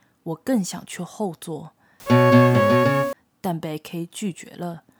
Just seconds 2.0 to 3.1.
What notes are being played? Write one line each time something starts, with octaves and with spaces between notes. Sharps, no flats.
B2 C#5
B2
G#2 C#5
B2
C#3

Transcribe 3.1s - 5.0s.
但被 K 拒绝了，